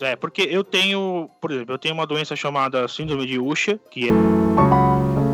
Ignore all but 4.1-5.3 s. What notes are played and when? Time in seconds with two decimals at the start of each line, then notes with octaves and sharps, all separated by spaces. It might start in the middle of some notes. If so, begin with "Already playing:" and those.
Already playing: F#2 E3 A3
4.57 C#2 C#3 F#3 A5 C#6
4.71 F#5 B5
5.16 C#3 A3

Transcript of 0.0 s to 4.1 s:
É, porque eu tenho, por exemplo, eu tenho uma doença chamada síndrome de Usher, que